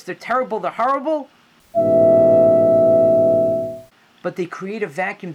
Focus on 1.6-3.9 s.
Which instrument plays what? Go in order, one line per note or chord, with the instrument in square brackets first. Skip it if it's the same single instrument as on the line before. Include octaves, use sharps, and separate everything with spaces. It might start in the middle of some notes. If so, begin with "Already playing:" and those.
[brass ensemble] A1 G#2 B2 E5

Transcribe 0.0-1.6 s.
They're terrible. They're horrible,